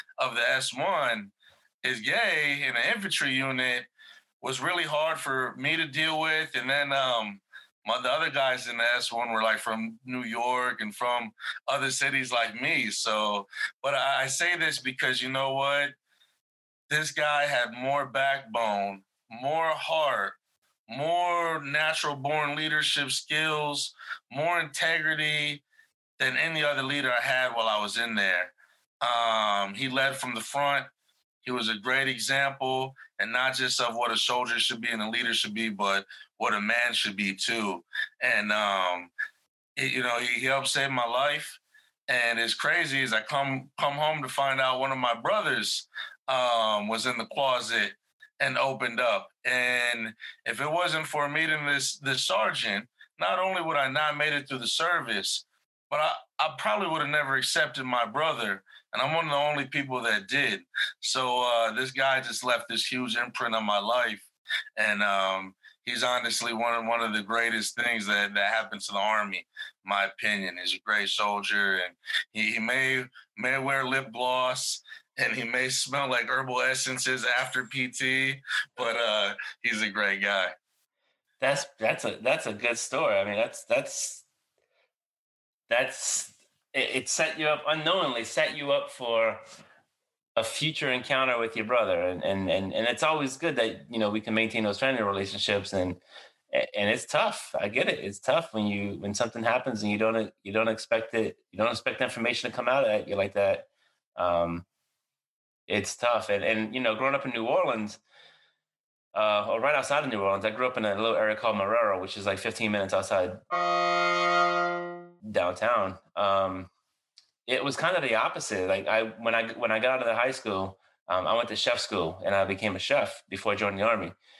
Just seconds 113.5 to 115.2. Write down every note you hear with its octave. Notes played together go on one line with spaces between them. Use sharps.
F3 D#5 F5 C#6